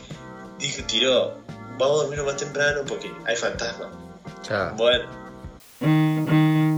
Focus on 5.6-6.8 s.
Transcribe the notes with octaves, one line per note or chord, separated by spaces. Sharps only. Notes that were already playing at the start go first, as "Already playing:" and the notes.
D#3
D#3